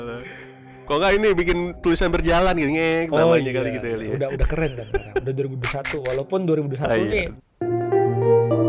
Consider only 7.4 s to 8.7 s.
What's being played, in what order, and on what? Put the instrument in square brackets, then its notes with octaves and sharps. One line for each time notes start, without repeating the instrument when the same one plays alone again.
[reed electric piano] A#2 F4
F4
G4
A#2
A#4
E4 D5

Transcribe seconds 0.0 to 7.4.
Kok nggak ini bikin tulisan berjalan gitu ngek namanya kali gitu ya. Oh, Udah udah keren kan sekarang. Udah 2021 walaupun 2021 Ah, iya, nih betul.